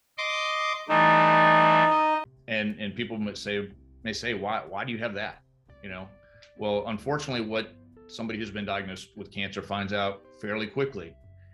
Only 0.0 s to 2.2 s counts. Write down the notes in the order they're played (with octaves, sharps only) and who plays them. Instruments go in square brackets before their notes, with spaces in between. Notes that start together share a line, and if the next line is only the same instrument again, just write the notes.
[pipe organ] D#5 C6 D6
[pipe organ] E3 G3 A3 [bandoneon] D#4
[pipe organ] D#5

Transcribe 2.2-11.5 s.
and and people might say may say why why do you have that? You know, well, unfortunately, what somebody who's been diagnosed with cancer finds out fairly quickly